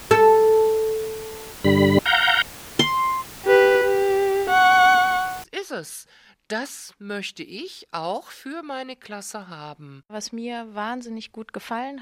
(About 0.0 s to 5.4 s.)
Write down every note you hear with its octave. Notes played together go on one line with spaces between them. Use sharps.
A4
G2 D3 G3 B5
F5 F#5 A#5 G6
C6
G4 B4
G4
F#5 C#6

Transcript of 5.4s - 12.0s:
ist es. Das möchte ich auch für meine Klasse haben. Was mir wahnsinnig gut gefallen